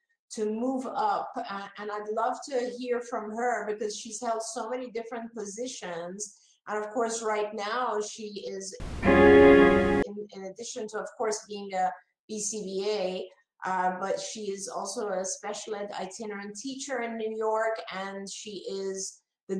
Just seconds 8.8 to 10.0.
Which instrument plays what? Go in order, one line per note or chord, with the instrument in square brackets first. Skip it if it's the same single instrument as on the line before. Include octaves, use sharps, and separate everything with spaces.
[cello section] F2 G3 C#4 F4 F#4 G#4